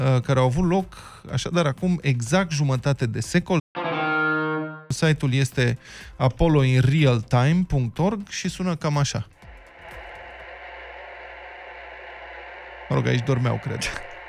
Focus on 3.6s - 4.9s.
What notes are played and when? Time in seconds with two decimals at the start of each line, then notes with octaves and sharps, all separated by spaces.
3.76 F3
3.84 E3
3.92 D#3